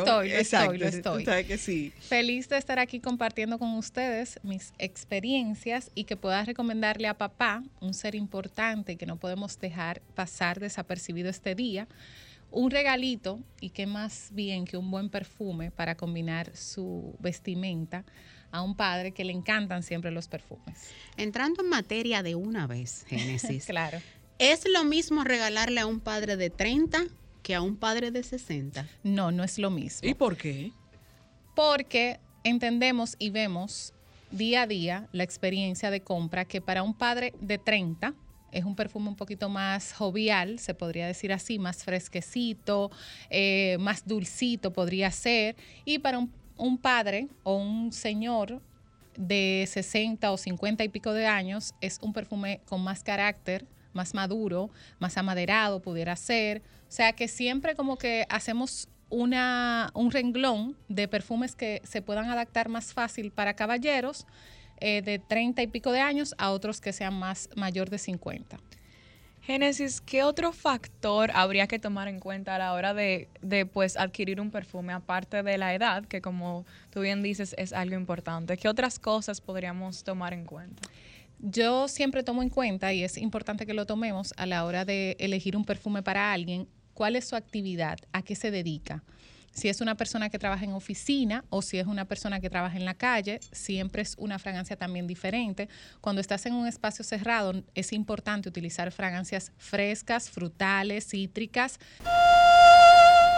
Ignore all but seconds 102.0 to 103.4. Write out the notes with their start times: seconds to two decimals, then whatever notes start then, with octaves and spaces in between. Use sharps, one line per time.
102.10 F5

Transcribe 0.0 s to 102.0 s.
estoy, lo Exacto, estoy, lo estoy. sabes que sí. Feliz de estar aquí compartiendo con ustedes mis experiencias y que pueda recomendarle a papá, un ser importante que no podemos dejar pasar desapercibido este día, un regalito y qué más bien que un buen perfume para combinar su vestimenta a un padre que le encantan siempre los perfumes. Entrando en materia de una vez, Génesis. Claro. ¿Es lo mismo regalarle a un padre de 30 que a un padre de 60? No, no es lo mismo. ¿Y por qué? porque entendemos y vemos día a día la experiencia de compra que para un padre de 30 es un perfume un poquito más jovial, se podría decir así, más fresquecito, eh, más dulcito podría ser, y para un, un padre o un señor de 60 o 50 y pico de años es un perfume con más carácter, más maduro, más amaderado pudiera ser. O sea que siempre como que hacemos una, un renglón de perfumes que se puedan adaptar más fácil para caballeros eh, de 30 y pico de años a otros que sean más mayor de 50. Génesis, ¿qué otro factor habría que tomar en cuenta a la hora de, de, pues, adquirir un perfume, aparte de la edad, que como tú bien dices es algo importante? ¿Qué otras cosas podríamos tomar en cuenta? Yo siempre tomo en cuenta, y es importante que lo tomemos a la hora de elegir un perfume para alguien, cuál es su actividad, a qué se dedica. Si es una persona que trabaja en oficina o si es una persona que trabaja en la calle, siempre es una fragancia también diferente. Cuando estás en un espacio cerrado, es importante utilizar fragancias frescas, frutales, cítricas,